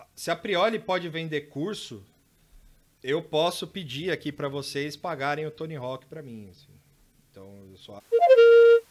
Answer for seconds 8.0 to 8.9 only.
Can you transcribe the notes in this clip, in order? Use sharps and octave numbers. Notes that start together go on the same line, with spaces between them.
A#4
F5
C5
A#4